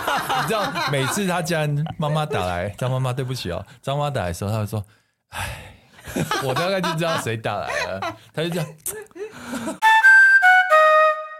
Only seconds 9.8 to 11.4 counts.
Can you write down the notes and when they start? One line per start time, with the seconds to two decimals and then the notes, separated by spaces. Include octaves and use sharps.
9.83 A5
10.03 G6
10.42 F#5
10.70 D#5